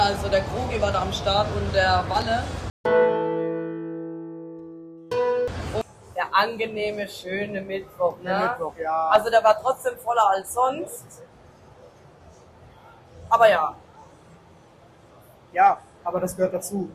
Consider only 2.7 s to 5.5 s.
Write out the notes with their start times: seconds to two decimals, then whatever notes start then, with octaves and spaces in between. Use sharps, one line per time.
2.85 E3 A3 B4
5.11 B3 B4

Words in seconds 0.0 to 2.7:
Also der Krogi war da am Start und der Walle.